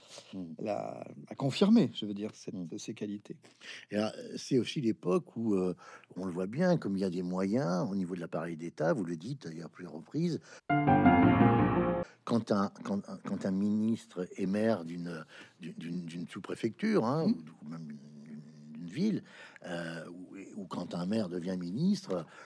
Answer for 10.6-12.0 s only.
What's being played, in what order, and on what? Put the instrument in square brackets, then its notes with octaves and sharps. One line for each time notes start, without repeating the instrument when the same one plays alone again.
[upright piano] D3 F5
G1 G5
F2 F5
A#1
A#2
A#1
F3